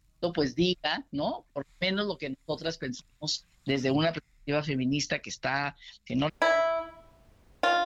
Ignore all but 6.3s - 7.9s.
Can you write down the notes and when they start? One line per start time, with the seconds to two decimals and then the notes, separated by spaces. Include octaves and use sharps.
6.42 E4
7.63 F4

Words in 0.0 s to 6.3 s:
pues diga, ¿no? Por lo menos lo que nosotras pensamos desde una perspectiva feminista que está, que no